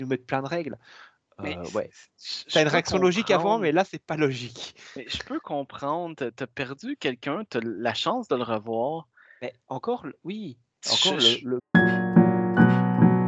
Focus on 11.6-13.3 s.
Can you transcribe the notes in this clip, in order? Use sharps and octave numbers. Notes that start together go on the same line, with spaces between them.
A#2 F#3 G#6
A#2 F#3
B2 F#3 F#6
B2 F#3